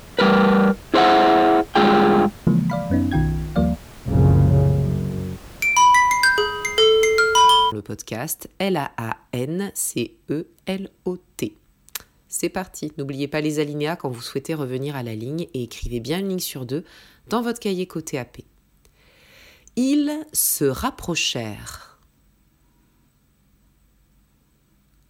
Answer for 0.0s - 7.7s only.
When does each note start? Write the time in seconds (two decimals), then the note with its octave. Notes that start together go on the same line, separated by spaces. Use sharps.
0.19 G3 A#4 B4
0.94 E4 G#4 C5 D#5 E5 F#5
1.75 G2 G#3 F4 G#4 G5
2.47 C#3 E3 F3 G#3 A#3
2.70 D5 F5 B5
2.90 F#2 B3 C#4 D#4
3.12 B1 D#3 F4 G5 G#6
3.56 D#2 F3 G3 A#3 D5 F5
4.06 F#1 C2 A#2 C#3 F3
4.76 F#2
5.62 D7
5.77 B5
5.94 B6
6.11 C7
6.23 G6
6.38 G#4
6.65 C7
6.78 A4
7.03 C7
7.18 F6
7.35 B5
7.49 G7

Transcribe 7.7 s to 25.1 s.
le podcast, L-A-A-N-C-E-L-O-T. C'est parti, n'oubliez pas les alinéas quand vous souhaitez revenir à la ligne et écrivez bien une ligne sur deux dans votre cahier côté AP. Ils se rapprochèrent.